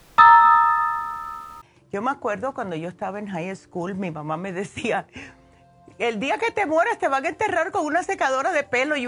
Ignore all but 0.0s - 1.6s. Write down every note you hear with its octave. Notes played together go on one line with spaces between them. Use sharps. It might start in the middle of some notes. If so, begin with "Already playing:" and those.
A#5 D#6 E6 A6